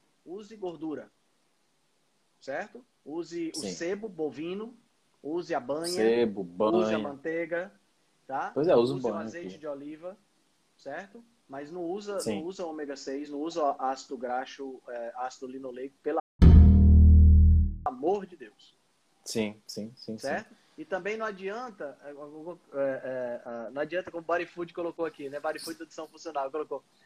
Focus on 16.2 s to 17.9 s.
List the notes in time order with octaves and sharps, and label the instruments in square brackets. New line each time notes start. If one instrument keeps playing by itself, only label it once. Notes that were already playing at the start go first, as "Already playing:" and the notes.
[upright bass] D#1 D#2